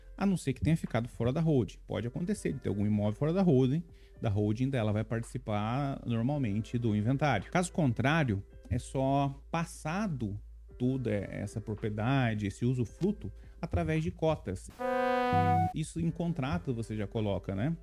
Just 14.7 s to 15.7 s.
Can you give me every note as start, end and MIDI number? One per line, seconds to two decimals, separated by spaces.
14.80 15.55 59
14.80 15.19 72
15.33 15.67 43
15.33 15.67 52
15.33 15.64 78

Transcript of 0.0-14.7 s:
a não ser que tenha ficado fora da holding. Pode acontecer de ter algum imóvel fora da holding, da holding dela vai participar normalmente do inventário. Caso contrário, é só passado toda essa propriedade, esse usufruto através de cotas.